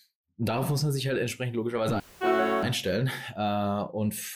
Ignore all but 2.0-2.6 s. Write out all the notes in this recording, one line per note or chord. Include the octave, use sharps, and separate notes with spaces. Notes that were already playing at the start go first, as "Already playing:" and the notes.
A2 F#3 A3 C#4 F#4
C#5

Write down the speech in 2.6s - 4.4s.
einstellen. Äh, und